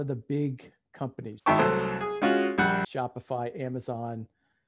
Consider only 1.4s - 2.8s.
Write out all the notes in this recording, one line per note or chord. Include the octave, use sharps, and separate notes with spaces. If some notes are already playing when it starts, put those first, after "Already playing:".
G#1 D#3 E5 G5 A5 C#6
C2 F#3 A3 A4 C5
G#4
G#3 C#4 F4 F#4
A#1 G3 F#5